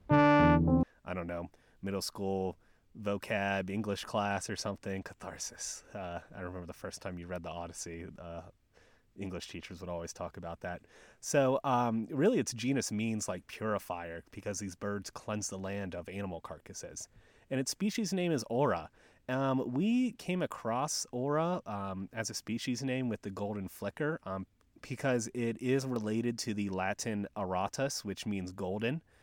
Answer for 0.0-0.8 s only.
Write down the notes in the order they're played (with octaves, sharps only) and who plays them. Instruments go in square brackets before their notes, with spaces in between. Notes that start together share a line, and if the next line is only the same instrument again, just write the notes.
[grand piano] D3 [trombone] D4
[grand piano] E2
C4